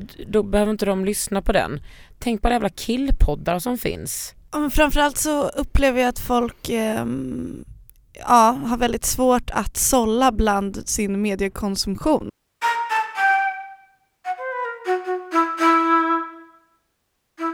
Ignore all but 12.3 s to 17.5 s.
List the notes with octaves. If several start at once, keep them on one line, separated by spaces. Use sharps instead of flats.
A#5
A5
G5
F#5
C5
B4
A#4
F#4
F#4
E4
E4
E4